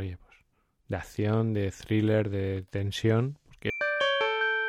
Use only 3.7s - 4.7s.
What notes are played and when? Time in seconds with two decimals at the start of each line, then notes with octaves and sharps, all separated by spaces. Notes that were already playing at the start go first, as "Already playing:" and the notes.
Already playing: D7
3.81 D5 G6
4.00 C#5 G7
4.21 A4 D7
4.41 G6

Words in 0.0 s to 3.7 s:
oye, pues de acción, de thriller, de tensión, porque